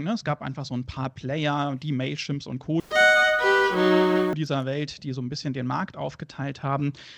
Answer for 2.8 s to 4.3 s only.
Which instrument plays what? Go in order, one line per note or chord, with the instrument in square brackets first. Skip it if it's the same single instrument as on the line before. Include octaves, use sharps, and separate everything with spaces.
[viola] D#5 F#5
G4 B4
F#3 D#4